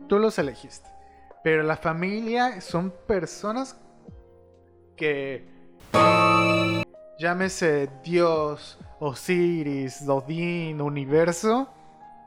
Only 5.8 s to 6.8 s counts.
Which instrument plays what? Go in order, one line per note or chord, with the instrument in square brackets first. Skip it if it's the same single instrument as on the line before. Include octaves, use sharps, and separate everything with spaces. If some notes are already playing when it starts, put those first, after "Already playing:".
[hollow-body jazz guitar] A2 F3 [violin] D5 E6 [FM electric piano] D#5 C#6 D#6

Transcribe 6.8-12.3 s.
llámese Dios, Osiris, Odín, universo,